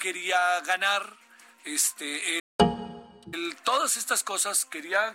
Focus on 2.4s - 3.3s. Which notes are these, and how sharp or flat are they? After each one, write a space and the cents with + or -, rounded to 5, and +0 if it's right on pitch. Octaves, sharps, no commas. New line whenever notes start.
A#3 +0 G#4 +5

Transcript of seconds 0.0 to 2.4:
quería ganar, este,